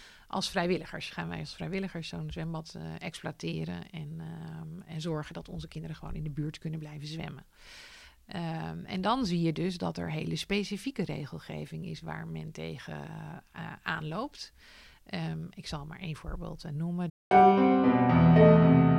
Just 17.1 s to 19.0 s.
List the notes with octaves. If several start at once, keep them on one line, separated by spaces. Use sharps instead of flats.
G3 F#5
C4
B2
E2
A3 D#5
C3